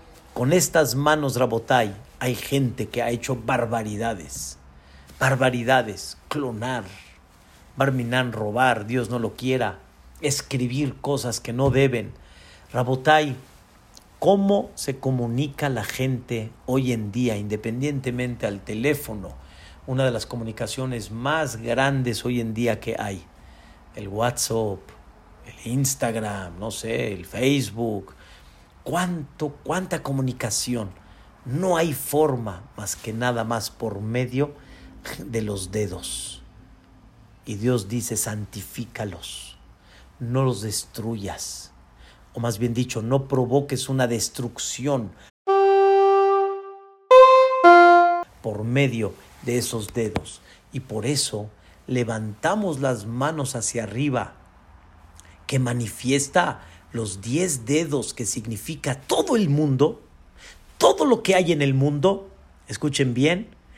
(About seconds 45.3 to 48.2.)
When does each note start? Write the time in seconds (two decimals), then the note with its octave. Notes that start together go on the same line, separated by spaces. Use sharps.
45.48 G4
47.11 C5
47.64 F4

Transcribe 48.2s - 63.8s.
por medio de esos dedos. Y por eso levantamos las manos hacia arriba, que manifiesta los diez dedos, que significa todo el mundo, todo lo que hay en el mundo. Escuchen bien,